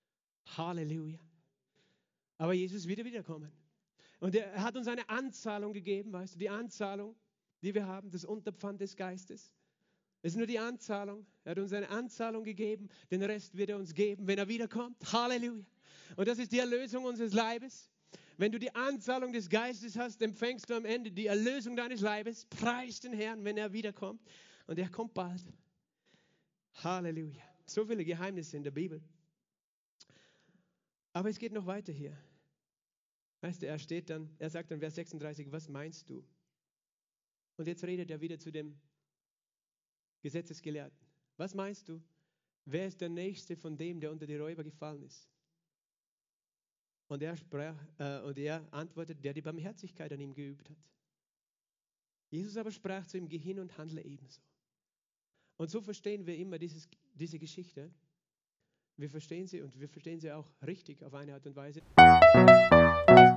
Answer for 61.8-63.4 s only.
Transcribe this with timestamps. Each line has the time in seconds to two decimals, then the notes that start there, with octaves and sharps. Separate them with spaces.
61.97 E2 F#5
62.22 E5
62.34 B2 F#3
62.48 E5
62.71 E2 D5
63.08 B2 F#3 E5
63.17 F#5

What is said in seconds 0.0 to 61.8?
Halleluja. Aber Jesus wird wiederkommen. Und er hat uns eine Anzahlung gegeben, weißt du, die Anzahlung, die wir haben, das Unterpfand des Geistes. Es ist nur die Anzahlung. Er hat uns eine Anzahlung gegeben, den Rest wird er uns geben, wenn er wiederkommt. Halleluja. Und das ist die Erlösung unseres Leibes. Wenn du die Anzahlung des Geistes hast, empfängst du am Ende die Erlösung deines Leibes. Preis den Herrn, wenn er wiederkommt. Und er kommt bald. Halleluja. So viele Geheimnisse in der Bibel. Aber es geht noch weiter hier. Weißt du, er steht dann, er sagt dann Vers 36, was meinst du? Und jetzt redet er wieder zu dem Gesetzesgelehrten. Was meinst du? Wer ist der Nächste von dem, der unter die Räuber gefallen ist? Und er, sprach, äh, und er antwortet, der die Barmherzigkeit an ihm geübt hat. Jesus aber sprach zu ihm, geh hin und handle ebenso. Und so verstehen wir immer dieses, diese Geschichte. Wir verstehen sie und wir verstehen sie auch richtig auf eine Art und Weise.